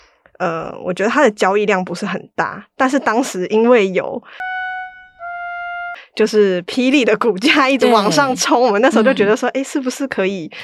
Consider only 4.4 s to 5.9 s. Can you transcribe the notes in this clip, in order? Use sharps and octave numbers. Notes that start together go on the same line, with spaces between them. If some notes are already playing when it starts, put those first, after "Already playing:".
Already playing: F#5
F5